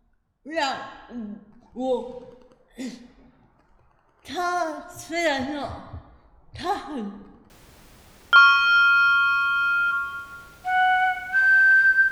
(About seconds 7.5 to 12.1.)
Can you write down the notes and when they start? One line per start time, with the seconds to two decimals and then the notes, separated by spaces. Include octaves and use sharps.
8.33 C#6 F6
10.65 F#5
11.33 G6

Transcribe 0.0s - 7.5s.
让嗯我，它虽然说它很